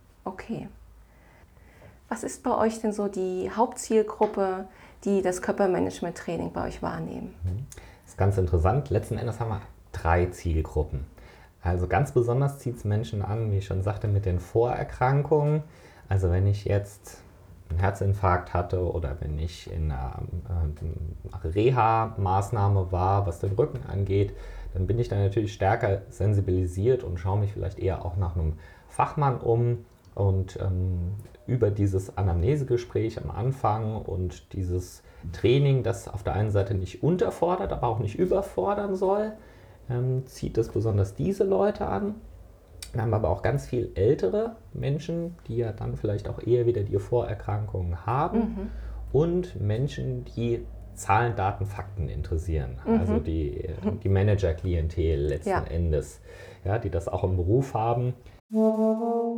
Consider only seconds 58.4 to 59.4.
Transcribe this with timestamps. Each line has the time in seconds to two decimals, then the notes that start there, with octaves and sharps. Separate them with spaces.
58.52 A3
58.75 A3
58.98 A#3